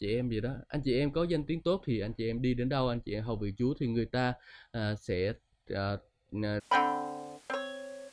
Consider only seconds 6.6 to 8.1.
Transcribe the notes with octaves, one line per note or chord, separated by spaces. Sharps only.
D3 C4 G5 B5
C4 C#5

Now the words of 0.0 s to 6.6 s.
chị em gì đó. Anh chị em có danh tiếng tốt thì anh chị em đi đến đâu anh chị em hầu vị Chúa thì người ta uh, sẽ uh,